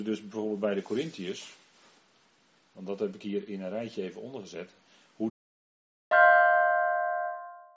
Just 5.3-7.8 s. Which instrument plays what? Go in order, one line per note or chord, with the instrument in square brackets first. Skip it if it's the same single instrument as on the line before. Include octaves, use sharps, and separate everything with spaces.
[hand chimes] D#5 F5 C6 F6 G6